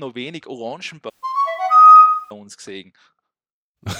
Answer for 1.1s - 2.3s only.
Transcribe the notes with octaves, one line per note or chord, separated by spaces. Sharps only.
C6
C#6
E5
F#5
D#6